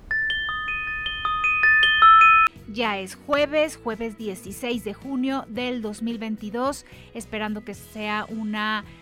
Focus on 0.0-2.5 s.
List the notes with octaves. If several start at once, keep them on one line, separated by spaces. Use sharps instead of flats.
A6
G7
D#6
D#7
A6
G7
D#6
D#7
A6
G7
E6
D#7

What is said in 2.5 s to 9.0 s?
Ya es jueves, jueves 16 de junio del 2022, esperando que sea una